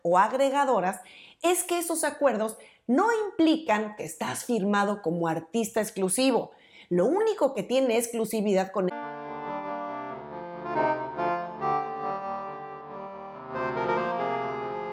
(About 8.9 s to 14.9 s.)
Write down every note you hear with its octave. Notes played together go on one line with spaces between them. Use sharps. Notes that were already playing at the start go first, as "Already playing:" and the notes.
Already playing: A#3 D4
D3
D#2
G3
A#3
C3
D2
F3
D2
F4
C3 D#4
D2
F3 F4
D2
D3 G4
D#2
G3
D#2
D3
D#2
G3
D#2
C3
D2 C5
F3 A#4
A#4
A#3 C5
C3 G#4
D2
F3